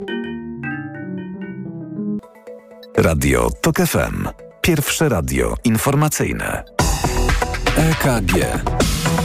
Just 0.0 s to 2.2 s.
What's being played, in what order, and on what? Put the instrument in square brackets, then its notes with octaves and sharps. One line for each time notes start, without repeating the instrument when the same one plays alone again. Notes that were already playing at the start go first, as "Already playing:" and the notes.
Already playing: [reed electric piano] G3 G4
[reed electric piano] A#3 [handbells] F4
[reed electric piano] D#2 [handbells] F4
[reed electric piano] D#2
C#3
[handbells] D4
[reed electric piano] A2 [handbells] D#4
[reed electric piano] D4
[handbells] E4
[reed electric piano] F#3
[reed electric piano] D2 [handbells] F4
[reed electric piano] G3
[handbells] E4
[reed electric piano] C3
E3
D#4
G#3